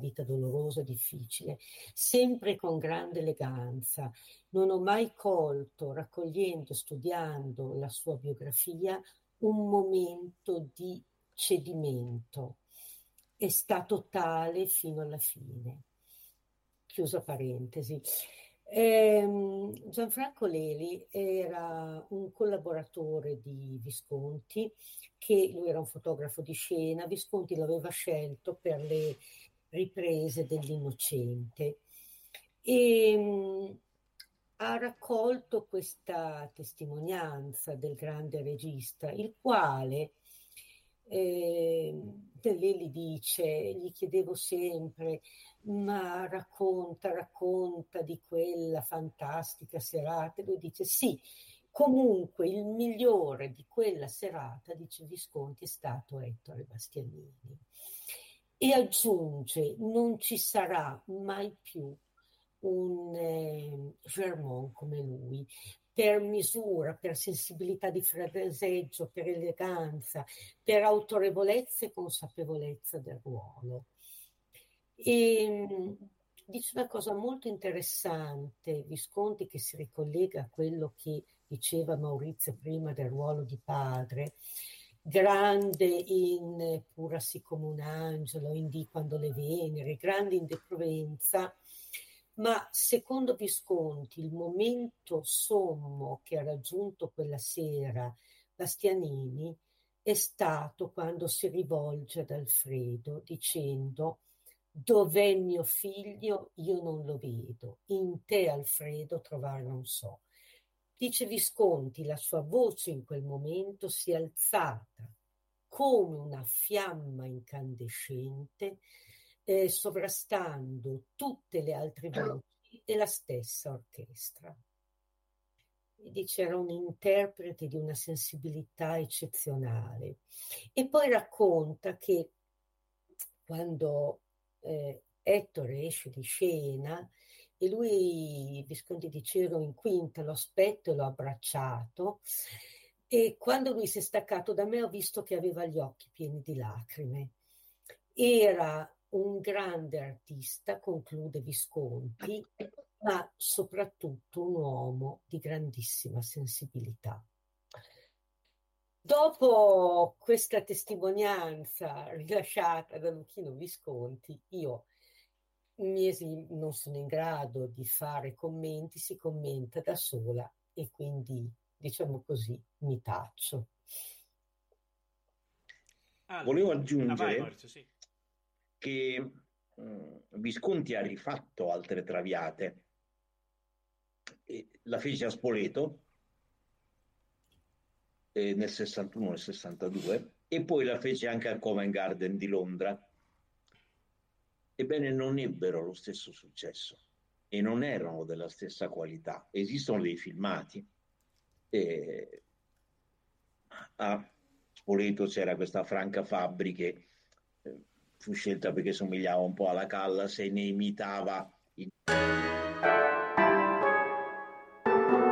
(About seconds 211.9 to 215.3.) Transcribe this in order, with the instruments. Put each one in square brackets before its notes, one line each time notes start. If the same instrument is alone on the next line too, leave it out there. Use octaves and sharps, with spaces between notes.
[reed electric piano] E2 G#4 [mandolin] B3 C#5 F#6 [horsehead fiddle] D#4 D#5
[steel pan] F4 A4 D5 E5 F#5 G5
G3 E4 F4 G5 A5 B5
G#4 C#5
A#3 G4 A4 B4 A5
B3 F#4 A4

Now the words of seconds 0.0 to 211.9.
vita dolorosa, difficile, sempre con grande eleganza. Non ho mai colto, raccogliendo, studiando la sua biografia, un momento di cedimento. È stato tale fino alla fine chiusa parentesi. Eh, Gianfranco Leli era un collaboratore di Visconti, che lui era un fotografo di scena, Visconti lo aveva scelto per le riprese dell'Innocente e mh, ha raccolto questa testimonianza del grande regista, il quale eh, Leli dice, gli chiedevo sempre, ma racconta, racconta di quella fantastica serata. E lui dice sì, comunque il migliore di quella serata, dice Visconti, è stato Ettore Bastianini. E aggiunge, non ci sarà mai più un eh, Germont come lui, per misura, per sensibilità di fraseggio, per eleganza, per autorevolezza e consapevolezza del ruolo. E mm, dice una cosa molto interessante, Visconti, che si ricollega a quello che diceva Maurizio prima del ruolo di padre, grande in Pura come un angelo, in Di quando le Venere, grande in De Provenza, ma secondo Visconti il momento sommo che ha raggiunto quella sera Bastianini è stato quando si rivolge ad Alfredo dicendo Dov'è mio figlio? Io non lo vedo. In te, Alfredo, trovare non so. Dice Visconti, la sua voce in quel momento si è alzata come una fiamma incandescente, eh, sovrastando tutte le altre voci della stessa orchestra. Dice era un interprete di una sensibilità eccezionale. E poi racconta che quando eh, Ettore esce di scena e lui, Visconti dice, ero in quinta, lo aspetto e l'ho abbracciato e quando lui si è staccato da me ho visto che aveva gli occhi pieni di lacrime. Era un grande artista, conclude Visconti, ma soprattutto un uomo di grandissima sensibilità. Dopo questa testimonianza rilasciata da Luchino Visconti, io mi non sono in grado di fare commenti, si commenta da sola e quindi, diciamo così, mi taccio. Allora, Volevo aggiungere vai, sì. Che Visconti ha rifatto altre traviate. La fece a Spoleto eh, nel 61 e 62 e poi la fece anche al Covent Garden di Londra. Ebbene, non ebbero lo stesso successo e non erano della stessa qualità. Esistono dei filmati. E a Spoleto c'era questa Franca Fabri che eh, fu scelta perché somigliava un po' alla Callas e ne imitava i